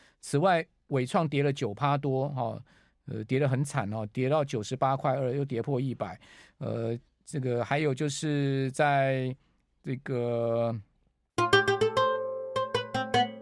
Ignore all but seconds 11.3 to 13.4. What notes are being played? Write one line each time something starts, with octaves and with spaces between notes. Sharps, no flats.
F4
G4
G4
A4
C5
C5
B4
C4
B3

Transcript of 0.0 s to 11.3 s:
此外，伟创跌了九趴多哈，呃，跌得很惨哦，跌到九十八块二，又跌破一百。呃，这个还有就是在这个